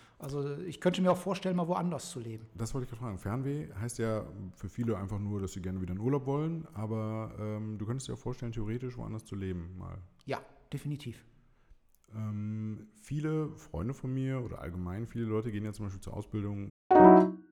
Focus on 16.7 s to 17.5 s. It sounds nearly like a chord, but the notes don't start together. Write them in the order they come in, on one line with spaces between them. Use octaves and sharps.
F#4 D#4 F#3 E4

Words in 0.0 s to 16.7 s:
Also ich könnte mir auch vorstellen, mal woanders zu leben. Das wollte ich gerade fragen. Fernweh heißt ja für viele einfach nur, dass sie gerne wieder in Urlaub wollen, aber ähm, du könntest dir auch vorstellen, theoretisch woanders zu leben mal. Ja, definitiv. Ähm, viele Freunde von mir oder allgemein viele Leute gehen ja zum Beispiel zur Ausbildung